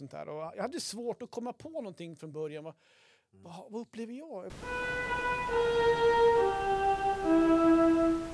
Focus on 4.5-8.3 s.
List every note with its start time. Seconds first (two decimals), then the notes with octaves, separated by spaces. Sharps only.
4.65 B4
5.08 B4
5.51 A#4
6.37 G4
7.24 E4